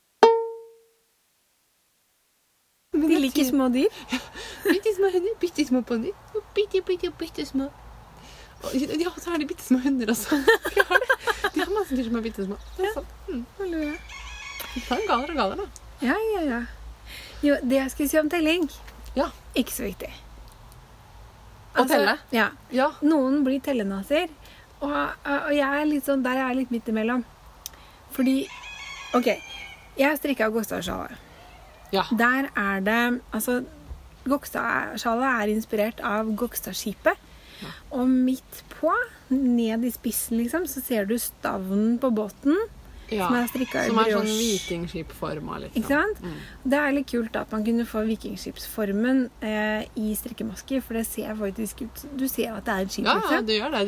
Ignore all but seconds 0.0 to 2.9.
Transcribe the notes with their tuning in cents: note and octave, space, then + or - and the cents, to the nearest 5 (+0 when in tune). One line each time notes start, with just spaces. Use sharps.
A#4 -40